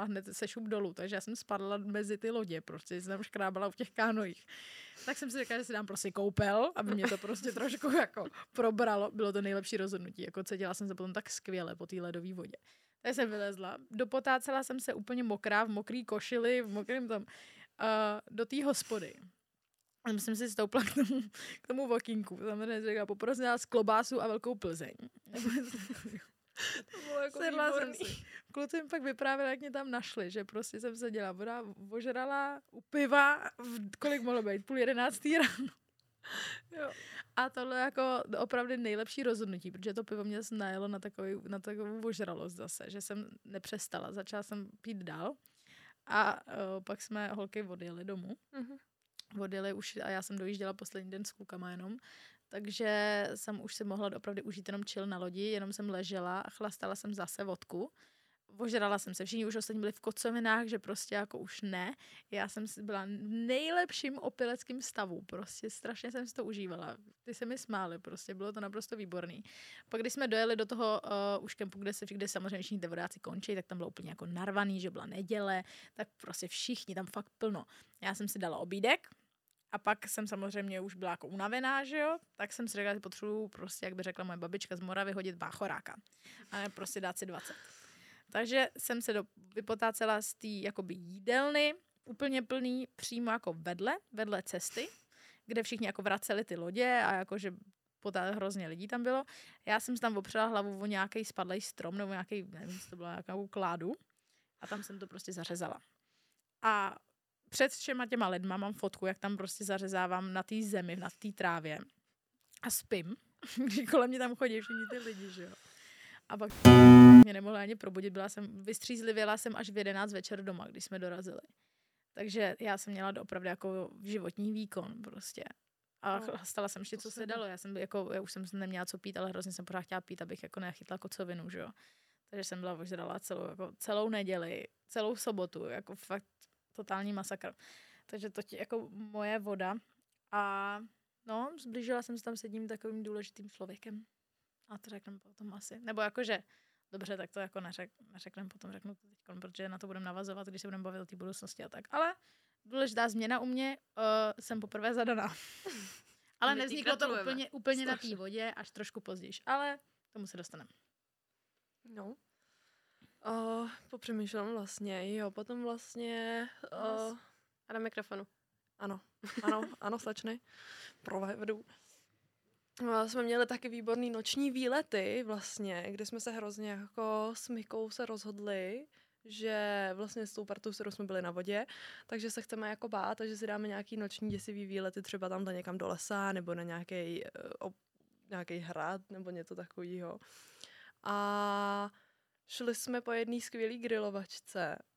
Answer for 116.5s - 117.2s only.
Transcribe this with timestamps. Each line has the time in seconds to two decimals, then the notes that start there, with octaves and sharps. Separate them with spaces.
116.65 B2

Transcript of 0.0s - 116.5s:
hned se šup dolů, takže já jsem spadla mezi ty lodě, prostě jsem tam škrábala v těch kánojích. Tak jsem si řekla, že si dám prostě koupel, aby mě to prostě trošku jako probralo. Bylo to nejlepší rozhodnutí, jako cítila jsem se potom tak skvěle po té ledové vodě. Tak jsem vylezla, dopotácela jsem se úplně mokrá, v mokrý košili, v mokrém tam, uh, do té hospody. A jsem si stoupla k tomu, k tomu vokínku. Samozřejmě řekla, poprosím vás klobásu a velkou Plzeň. To bylo jako Sedla jsem si. Kluci mi pak vyprávěli, jak mě tam našli, že prostě jsem seděla voda, ožrala u piva, v, kolik mohlo být, půl jedenáctý ráno. Jo. A tohle jako opravdu nejlepší rozhodnutí, protože to pivo mě najelo na, takový, na takovou ožralost zase, že jsem nepřestala. Začala jsem pít dál a uh, pak jsme holky odjeli domů. Mhm. Odjeli už a já jsem dojížděla poslední den s klukama jenom. Takže jsem už si mohla opravdu užít jenom chill na lodi, jenom jsem ležela a chlastala jsem zase vodku. Ožrala jsem se, všichni už ostatní byli v kocovinách, že prostě jako už ne. Já jsem byla v nejlepším opileckém stavu, prostě strašně jsem si to užívala. Ty se mi smály, prostě bylo to naprosto výborný. Pak když jsme dojeli do toho uh, už kempu, kde, se, kde samozřejmě všichni ty vodáci končí, tak tam bylo úplně jako narvaný, že byla neděle, tak prostě všichni tam fakt plno. Já jsem si dala obídek, a pak jsem samozřejmě už byla jako unavená, že jo, tak jsem si řekla, že potřebuju prostě, jak by řekla moje babička z Moravy, hodit báchoráka. A prostě dát si 20. Takže jsem se do, vypotácela z té jakoby jídelny, úplně plný, přímo jako vedle, vedle cesty, kde všichni jako vraceli ty lodě a jakože potá hrozně lidí tam bylo. Já jsem si tam opřela hlavu o nějaký spadlej strom nebo nějaký, nevím, co to bylo, nějakou kládu a tam jsem to prostě zařezala. A před všema těma lidma mám fotku, jak tam prostě zařezávám na té zemi, na té trávě a spím, když kolem mě tam chodí všichni ty lidi, že jo. A pak